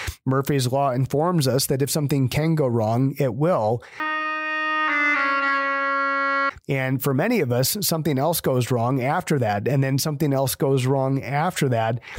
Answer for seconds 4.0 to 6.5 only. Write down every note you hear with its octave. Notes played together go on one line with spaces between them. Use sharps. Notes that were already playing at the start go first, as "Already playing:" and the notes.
Already playing: D#4
D4
C#4
C#4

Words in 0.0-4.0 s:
Murphy's Law informs us that if something can go wrong, it will.